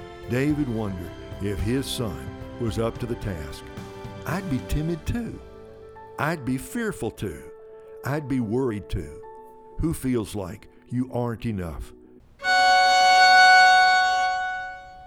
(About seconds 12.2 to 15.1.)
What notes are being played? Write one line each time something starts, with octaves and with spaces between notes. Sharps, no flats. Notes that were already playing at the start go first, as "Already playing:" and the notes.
C#5 F#5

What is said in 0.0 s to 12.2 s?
David wondered if his son was up to the task. I'd be timid too. I'd be fearful too. I'd be worried too. Who feels like you aren't enough?